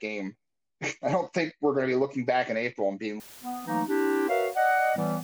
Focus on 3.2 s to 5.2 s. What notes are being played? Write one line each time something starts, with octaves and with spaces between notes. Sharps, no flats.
B3
E3 F#3 A3 A#3 D#4
C4 D4 E4 G4
F#4 A#4 B4 C#5 E5 F5
D5 D#5 F#5
A2 E3 G3 B3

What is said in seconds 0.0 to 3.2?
game I don't think we're going to be looking back in April and being